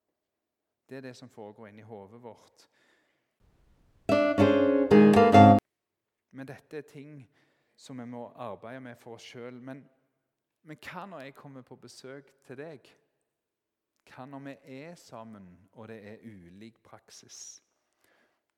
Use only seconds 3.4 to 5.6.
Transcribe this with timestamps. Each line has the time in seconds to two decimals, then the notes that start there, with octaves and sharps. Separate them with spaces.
4.09 D4 E5
4.38 C#4 D4 E4 G#4 C5
4.91 A#2 D#3 G#3 G#4
5.16 A#3 A4 B4 F5
5.32 G#2 C#3 C4 F5 A5